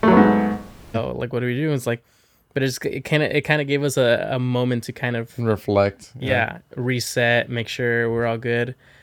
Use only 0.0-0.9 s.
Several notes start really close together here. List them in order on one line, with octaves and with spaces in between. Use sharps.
A3 F#3 B3 G#2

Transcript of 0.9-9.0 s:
hell? Like, what do we do? And it's like, but it's it kind of it kind of gave us a, a moment to kind of reflect. yeah. reset, make sure we're all good.